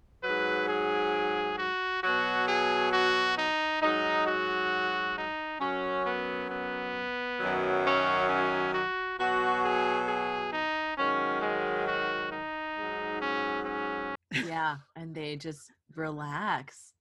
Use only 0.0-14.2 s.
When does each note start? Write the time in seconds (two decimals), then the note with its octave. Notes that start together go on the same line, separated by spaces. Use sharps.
0.23 G#2 F#3 B4
0.69 G#4
1.58 F#4
2.03 B2 F#3 F#4
2.48 G#4
2.93 F#4
3.38 D#4
3.82 G#2 F#3 D#4
4.27 F#4
5.17 D#4
5.61 F#2 F#3 C#4
6.06 B3
6.50 B3
7.40 F#2 D#3 F#3
7.85 C#4
8.29 C#4
8.74 F#4
9.19 B2 F#3 F#4
9.64 G#4
10.08 G#4
10.53 D#4
10.97 G#2 D#3 F#3 C#4
11.42 G#3
11.88 F#4
12.32 D#4
12.77 G#2 F#3
13.22 C#4
13.66 C#4